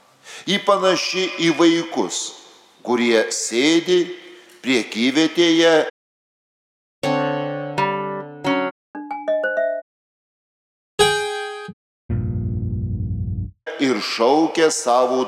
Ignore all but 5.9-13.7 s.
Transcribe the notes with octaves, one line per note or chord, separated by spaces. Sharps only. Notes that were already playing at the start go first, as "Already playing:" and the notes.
D3 C4 D4 C#5
G3
F#3 C#4
D4
G#5
D#5
C5
E5
G#4 G5
F1 A#1 G2 A#2